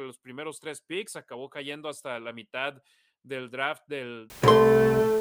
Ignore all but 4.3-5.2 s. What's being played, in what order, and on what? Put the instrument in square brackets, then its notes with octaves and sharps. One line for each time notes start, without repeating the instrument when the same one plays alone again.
[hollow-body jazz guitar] C2 C6 [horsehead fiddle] A3 A4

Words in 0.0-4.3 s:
los primeros tres picks, acabó cayendo hasta la mitad del draft del,